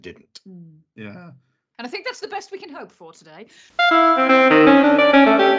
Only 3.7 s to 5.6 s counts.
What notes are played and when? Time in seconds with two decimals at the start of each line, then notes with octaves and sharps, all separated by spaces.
3.79 F5
3.91 E4
4.17 C4
4.29 C4
4.50 D#3
4.66 C#4
4.84 D4
4.98 D5
5.13 C#4
5.26 A3
5.39 G4